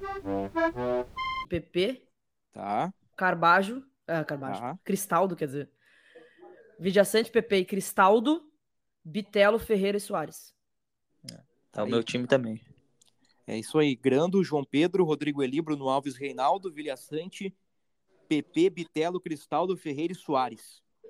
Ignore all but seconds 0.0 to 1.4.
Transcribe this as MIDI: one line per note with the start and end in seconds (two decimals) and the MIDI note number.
0.01 0.17 67
0.23 0.46 43
0.56 0.68 64
0.75 1.01 47
1.17 1.42 84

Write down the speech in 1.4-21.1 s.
PP. Tá? Carbajo. Ah, Carbajo. Aham. Cristaldo, quer dizer. Vidia Sante, PP e Cristaldo. Bitelo, Ferreira e Soares. É o Aí. meu time também. É isso aí. Grando, João Pedro, Rodrigo Eli, Bruno Alves, Reinaldo, Vilha Sante, PP, Bitelo, Cristaldo, Ferreira e Soares.